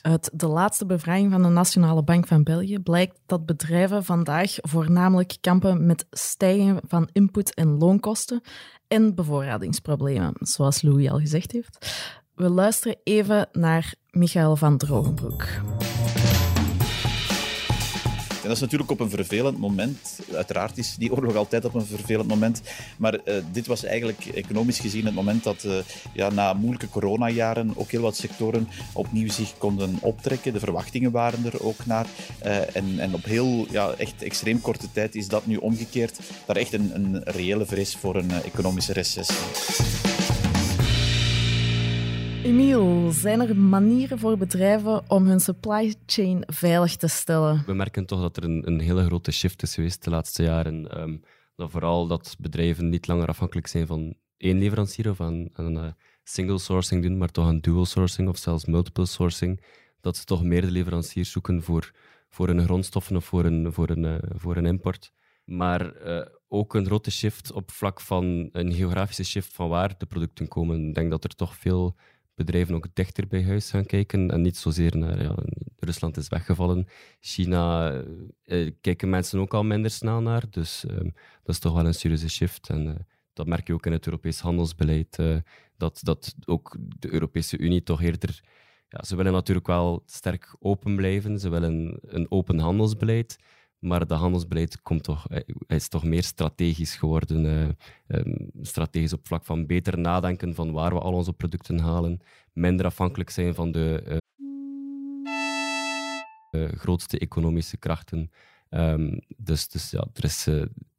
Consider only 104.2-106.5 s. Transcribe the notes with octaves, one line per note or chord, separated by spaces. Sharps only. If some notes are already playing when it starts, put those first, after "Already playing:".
C#4
E5 A5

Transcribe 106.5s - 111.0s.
uh, grootste economische krachten. Um, dus, dus ja, er is, uh,